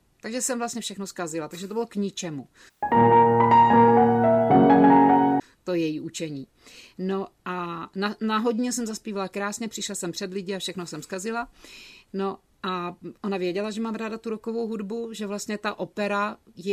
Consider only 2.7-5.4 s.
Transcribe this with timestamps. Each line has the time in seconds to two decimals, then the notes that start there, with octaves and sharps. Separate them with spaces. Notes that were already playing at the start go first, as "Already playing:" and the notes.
2.83 G#5
2.91 A#2 A#3 A#5
3.11 A#5
3.40 B5
3.51 A#5
3.70 A#2 A#3 G#5
3.97 F#5
4.24 E5
4.50 C#3 F#3 A#3 F#5
4.70 G#5
4.84 G#5
4.90 A#5
5.09 F#5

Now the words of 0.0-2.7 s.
takže jsem vlastně všechno zkazila, takže to bylo k ničemu,